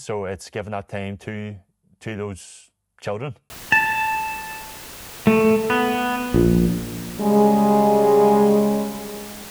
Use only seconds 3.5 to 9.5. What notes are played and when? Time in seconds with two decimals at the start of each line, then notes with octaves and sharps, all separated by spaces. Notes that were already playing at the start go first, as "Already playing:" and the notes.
3.72 A5
5.27 A3
5.70 B3
6.34 A#1
7.20 C#3 G3 G#3